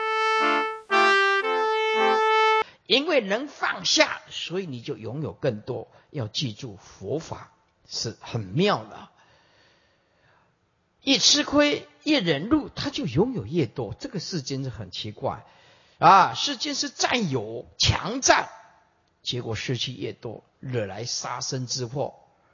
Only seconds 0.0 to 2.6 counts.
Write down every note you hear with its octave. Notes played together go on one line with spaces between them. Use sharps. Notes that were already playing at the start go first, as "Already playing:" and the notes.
Already playing: A4
A3 D4 F4
A3 F4 G4
C4 F4 A4
A3 C4 G4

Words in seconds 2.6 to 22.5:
因为能放下，所以你就拥有更多。要记住佛法是很妙的，越吃亏越忍辱，他就拥有越多。这个世间是很奇怪啊！世间是占有强占。结果失去越多，惹来杀身之祸。